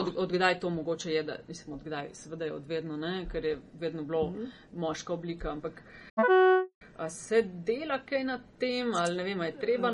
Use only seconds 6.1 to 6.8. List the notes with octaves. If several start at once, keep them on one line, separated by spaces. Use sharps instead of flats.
A3
B4
F#4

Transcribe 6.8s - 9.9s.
se dela kaj na tem, ali ne vem, je treba mm.